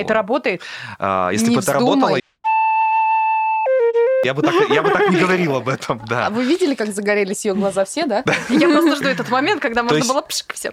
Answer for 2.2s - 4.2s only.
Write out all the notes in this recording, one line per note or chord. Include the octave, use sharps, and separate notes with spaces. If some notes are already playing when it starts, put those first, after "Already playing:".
A5
C5
A#4
A#4
C5